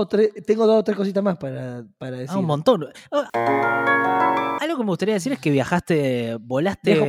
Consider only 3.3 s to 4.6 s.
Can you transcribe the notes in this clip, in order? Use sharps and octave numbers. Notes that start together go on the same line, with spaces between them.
A#2
C#3
A#4
C#5
F#3
E4
D6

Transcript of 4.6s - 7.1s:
Algo que me gustaría decir es que viajaste, volaste. Viajo